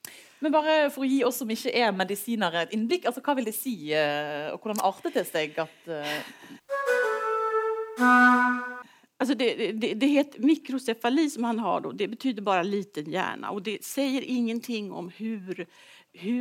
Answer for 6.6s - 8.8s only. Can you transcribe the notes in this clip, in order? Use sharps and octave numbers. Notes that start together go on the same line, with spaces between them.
C#5
B4
A4
B3